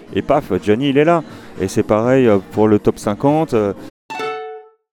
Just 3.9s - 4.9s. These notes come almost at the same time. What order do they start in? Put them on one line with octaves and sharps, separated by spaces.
A5 F#5 A4